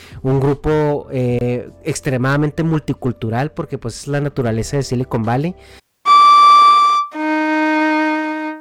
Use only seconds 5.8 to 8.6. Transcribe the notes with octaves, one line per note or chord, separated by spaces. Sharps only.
D6
D#4